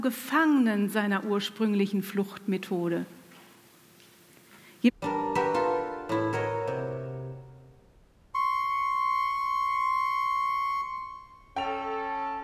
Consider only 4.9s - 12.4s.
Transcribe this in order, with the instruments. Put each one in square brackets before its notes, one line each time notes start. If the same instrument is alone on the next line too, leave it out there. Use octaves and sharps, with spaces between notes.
[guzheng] G3 D4 A#4
F#4 G4 A#4 B4 E5
F4 A4
A2 E4
F#4 A#4 C#5 D#5
C3
[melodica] C6 C#6
[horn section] C#4 A4 [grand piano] G5 F7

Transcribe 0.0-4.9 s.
Gefangenen seiner ursprünglichen Fluchtmethode. Je